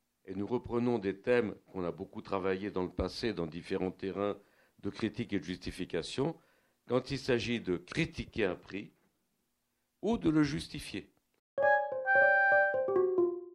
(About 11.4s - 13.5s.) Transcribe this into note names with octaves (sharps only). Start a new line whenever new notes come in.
C#5
D5 G#5
C5
G5
C#5
D5
D5
C5
G4
F#4
F4